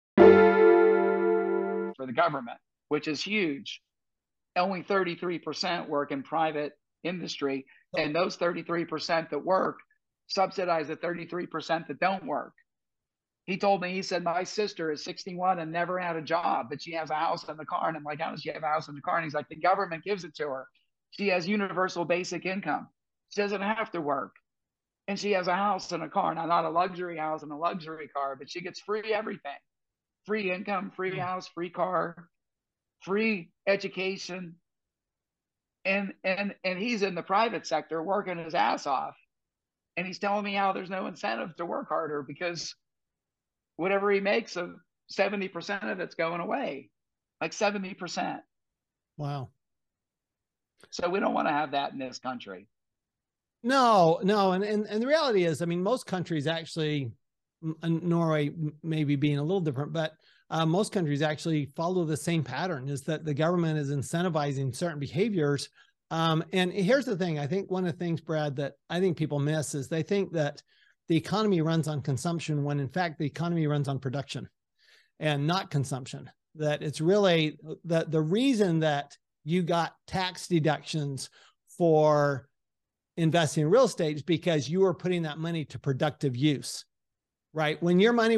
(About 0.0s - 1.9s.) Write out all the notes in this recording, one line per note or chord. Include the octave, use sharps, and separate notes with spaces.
G3 F4 A4